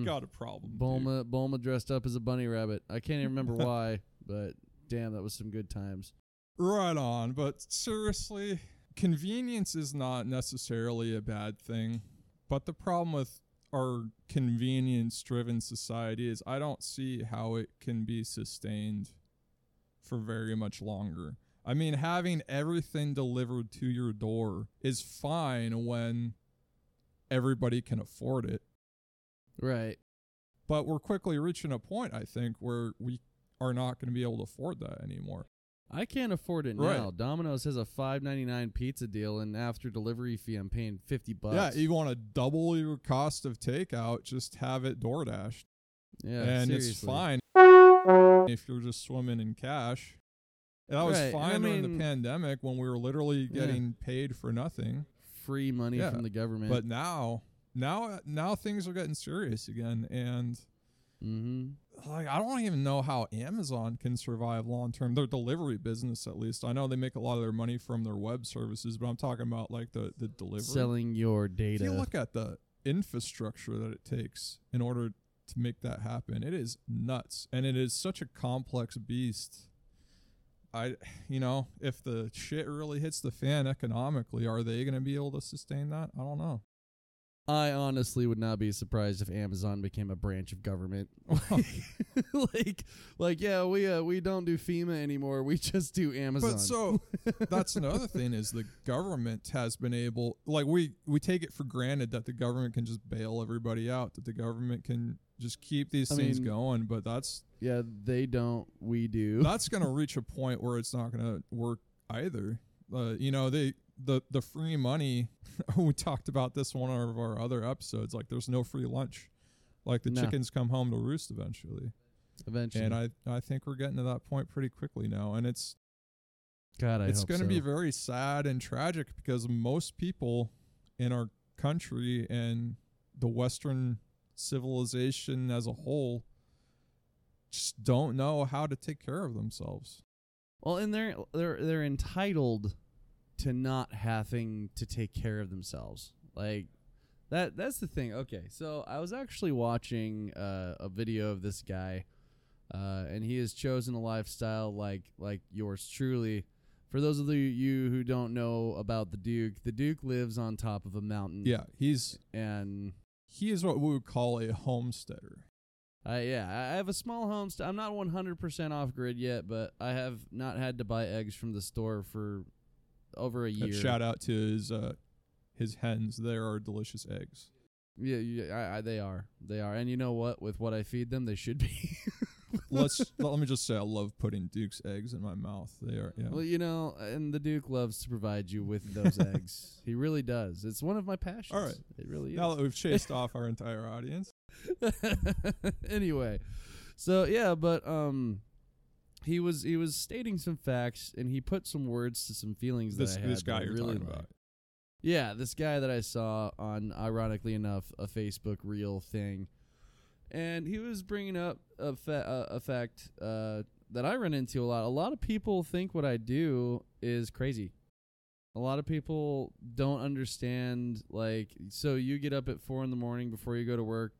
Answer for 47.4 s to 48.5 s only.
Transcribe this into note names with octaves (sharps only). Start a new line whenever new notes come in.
F#4
F#3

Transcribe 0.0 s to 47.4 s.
got a problem. dude. Bulma, Bulma dressed up as a bunny rabbit. I can't even remember why, but damn, that was some good times. Right on, but seriously, convenience is not necessarily a bad thing. But the problem with our convenience driven society is I don't see how it can be sustained for very much longer. I mean, having everything delivered to your door is fine when everybody can afford it. Right. But we're quickly reaching a point, I think, where we are not going to be able to afford that anymore. I can't afford it Right. now. Domino's has a five ninety nine pizza deal, and after delivery fee, I'm paying fifty bucks. Yeah, you want to double your cost of takeout, just have it DoorDash. yeah, and it's fine